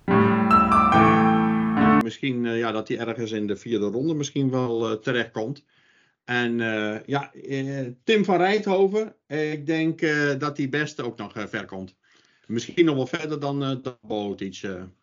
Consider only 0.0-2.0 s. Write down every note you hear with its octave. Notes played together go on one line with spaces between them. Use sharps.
A2 G3
E6
D6
A2 E3 A3 G5
D3 A3